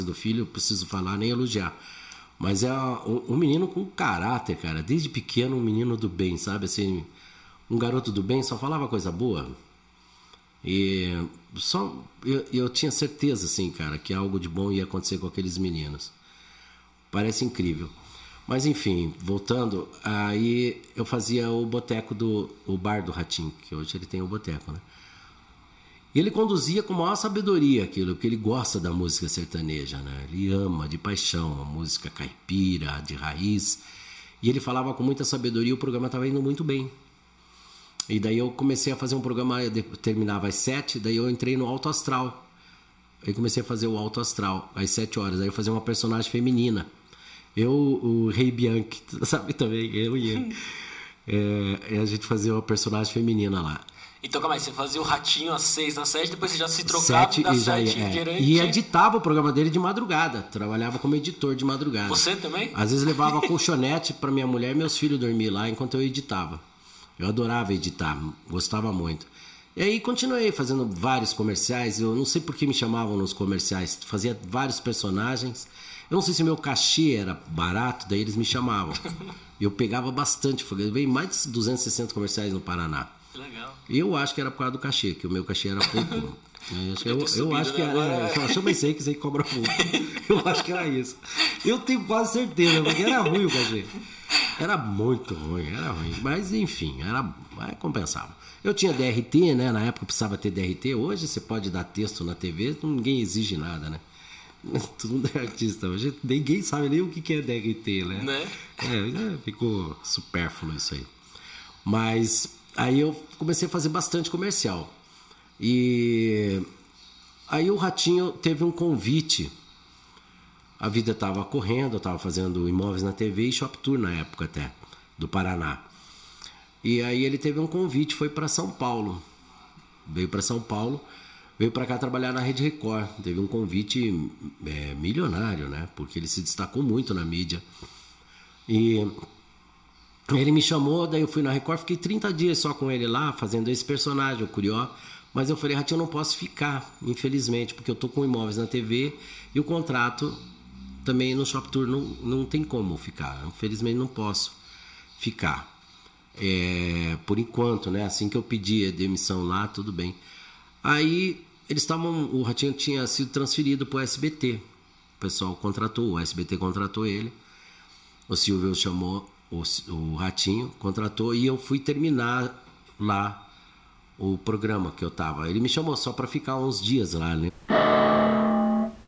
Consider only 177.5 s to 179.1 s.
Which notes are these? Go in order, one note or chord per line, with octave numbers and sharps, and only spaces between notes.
A3 F#4 D#5 E5 F#5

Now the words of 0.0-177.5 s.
do filho, eu preciso falar nem elogiar. Mas é um, um, menino com caráter, cara. Desde pequeno, um menino do bem, sabe? Assim, um garoto do bem só falava coisa boa. E só eu, eu tinha certeza, assim, cara, que algo de bom ia acontecer com aqueles meninos. Parece incrível. Mas enfim, voltando, aí eu fazia o boteco do o bar do Ratinho, que hoje ele tem o boteco, né? E ele conduzia com maior sabedoria aquilo, porque ele gosta da música sertaneja, né? Ele ama de paixão a música caipira, de raiz. E ele falava com muita sabedoria, o programa estava indo muito bem. E daí eu comecei a fazer um programa, terminava às sete, daí eu entrei no Alto Astral. Aí comecei a fazer o Alto Astral, às sete horas. Aí eu fazia uma personagem feminina. Eu, o Rei Bianchi, sabe também? Eu e ele. É, a gente fazia uma personagem feminina lá. Então, calma aí, você fazia o ratinho às seis, às sete, depois você já se trocava sete, das sete é. E editava o programa dele de madrugada. Trabalhava como editor de madrugada. Você também? Às vezes levava colchonete para minha mulher e meus filhos dormir lá enquanto eu editava. Eu adorava editar, gostava muito. E aí continuei fazendo vários comerciais. Eu não sei por que me chamavam nos comerciais. Fazia vários personagens. Eu não sei se meu cachê era barato, daí eles me chamavam. Eu pegava bastante. Eu veio mais de 260 comerciais no Paraná. Legal. Eu acho que era por causa do cachê, que o meu cachê era pouco. Eu acho que, eu, eu acho que era. É, chama isso aí que você cobra pouco. Eu acho que era isso. Eu tenho quase certeza, porque era ruim o cachê. Era muito ruim, era ruim. Mas enfim, era, era compensava. Eu tinha DRT, né? Na época precisava ter DRT. Hoje você pode dar texto na TV, ninguém exige nada, né? Todo mundo é artista. Hoje ninguém sabe nem o que é DRT, né? né? É, é, ficou supérfluo isso aí. Mas Aí eu comecei a fazer bastante comercial. E aí o Ratinho teve um convite. A vida estava correndo, eu estava fazendo imóveis na TV e Shop Tour na época até, do Paraná. E aí ele teve um convite, foi para São Paulo. Veio para São Paulo, veio para cá trabalhar na Rede Record. Teve um convite é, milionário, né? Porque ele se destacou muito na mídia. E ele me chamou, daí eu fui na Record, fiquei 30 dias só com ele lá, fazendo esse personagem, o Curió. Mas eu falei, Ratinho, eu não posso ficar, infelizmente, porque eu tô com imóveis na TV e o contrato também no Shop Tour não, não tem como ficar. Infelizmente não posso ficar. É, por enquanto, né? Assim que eu pedi a demissão lá, tudo bem. Aí eles estavam. O Ratinho tinha sido transferido para o SBT. O pessoal contratou, o SBT contratou ele. O Silvio chamou o, o Ratinho contratou e eu fui terminar lá o programa que eu tava. Ele me chamou só para ficar uns dias lá, né?